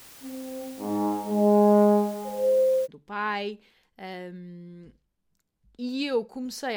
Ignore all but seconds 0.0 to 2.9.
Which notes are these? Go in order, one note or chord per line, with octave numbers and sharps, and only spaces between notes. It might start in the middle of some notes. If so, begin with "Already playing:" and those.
C4
G#2
G#3
C5